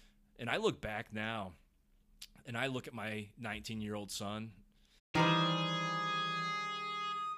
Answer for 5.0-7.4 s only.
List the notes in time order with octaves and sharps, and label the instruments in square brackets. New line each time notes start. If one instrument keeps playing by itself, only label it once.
[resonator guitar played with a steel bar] D#3 G3 C5 [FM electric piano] E3 [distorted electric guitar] G#4 [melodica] D#6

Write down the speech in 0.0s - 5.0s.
And I look back now and I look at my 19 year old son